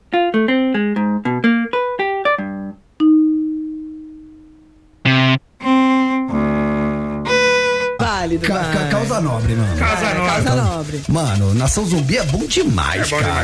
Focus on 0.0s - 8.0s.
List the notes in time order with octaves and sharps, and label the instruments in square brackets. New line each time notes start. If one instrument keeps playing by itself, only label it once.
[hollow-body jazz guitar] F4
A3
C4
G#3
G#2
B2
A#3
B4
G4
D5
G2
[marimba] D#4
[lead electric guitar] C3
[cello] C4
D2
B4